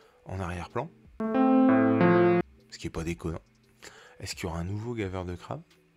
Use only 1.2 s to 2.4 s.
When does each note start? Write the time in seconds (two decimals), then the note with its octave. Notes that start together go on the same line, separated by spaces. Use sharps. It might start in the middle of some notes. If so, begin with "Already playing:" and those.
Already playing: A3
1.34 C4
1.69 A2
2.01 F3